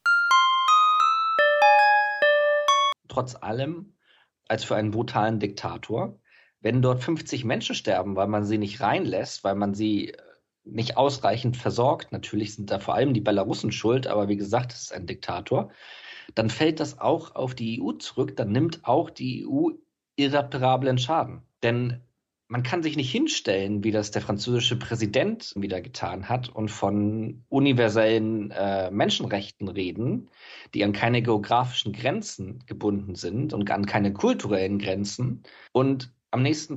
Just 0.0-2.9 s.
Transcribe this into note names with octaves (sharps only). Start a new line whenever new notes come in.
F6
C6
D#6
E6
D5
G#5
G#6
D5
C#6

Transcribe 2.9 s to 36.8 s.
trotz allem, als für einen brutalen Diktator wenn dort 50 Menschen sterben, weil man sie nicht reinlässt, weil man sie äh, nicht ausreichend versorgt, natürlich sind da vor allem die Belarussen schuld, aber wie gesagt, es ist ein Diktator, dann fällt das auch auf die EU zurück, dann nimmt auch die EU irreparablen Schaden. Denn man kann sich nicht hinstellen, wie das der französische Präsident wieder getan hat und von universellen äh, Menschenrechten reden, die an keine geografischen Grenzen gebunden sind und an keine kulturellen Grenzen und am nächsten